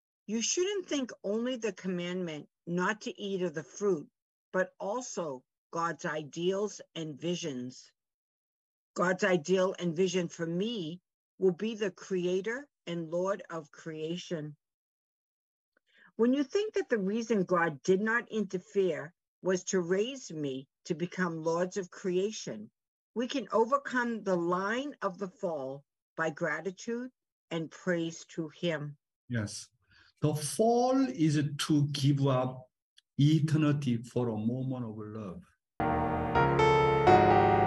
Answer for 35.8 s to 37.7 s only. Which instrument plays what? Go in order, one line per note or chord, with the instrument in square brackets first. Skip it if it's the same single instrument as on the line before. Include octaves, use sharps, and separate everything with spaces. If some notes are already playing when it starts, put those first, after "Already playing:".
Already playing: [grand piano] E1 D#2 D#3
C#2 C#3 F3 A#4
A4
G#1 G#2 F3 G#3 F#4
G4